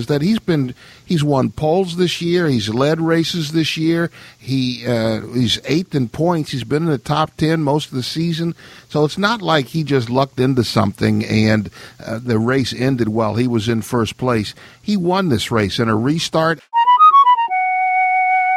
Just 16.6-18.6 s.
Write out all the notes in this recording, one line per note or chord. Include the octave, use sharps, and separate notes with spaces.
A#5
B5
D#6
C#6
B5
A#5
F#5